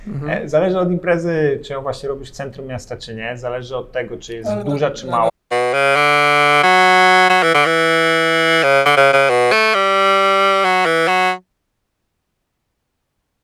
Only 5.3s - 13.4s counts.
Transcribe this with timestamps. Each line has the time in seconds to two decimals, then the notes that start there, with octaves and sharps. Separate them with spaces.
5.51 B2
5.74 C#3
5.96 D3
6.63 F#3
7.30 F#3
7.43 E3
7.55 D3
7.66 E3
8.63 C#3
8.86 D3
8.97 C#3
9.13 C#3
9.30 B2
9.52 A3
9.75 G3
10.65 F#3
10.86 E3
11.08 F#3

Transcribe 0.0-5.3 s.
E, Zależy od imprezy, czy ją właśnie robisz w centrum miasta, czy nie. Zależy od tego, czy jest Ale duża, na, czy na mała.